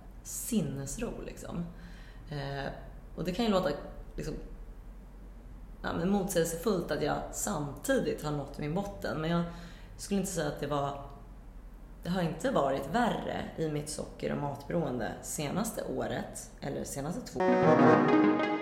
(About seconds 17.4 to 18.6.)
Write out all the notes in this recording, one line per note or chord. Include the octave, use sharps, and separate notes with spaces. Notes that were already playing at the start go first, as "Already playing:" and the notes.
Already playing: F#3
B3 D#4
B2 D#3 E3
C#3
B2 D#3 B3 D#4
G#3
D#4 G#4
G#3
D#4 G#4